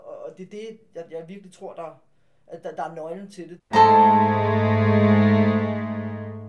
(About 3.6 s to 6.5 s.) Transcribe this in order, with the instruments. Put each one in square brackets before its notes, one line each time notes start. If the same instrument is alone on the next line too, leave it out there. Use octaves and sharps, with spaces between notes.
[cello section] G#2 G#3 A3 [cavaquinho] A4 C5 A#5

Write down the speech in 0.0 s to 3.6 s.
og det, er det jeg, jeg virkelig tror, der, at der, der er nøglen til det.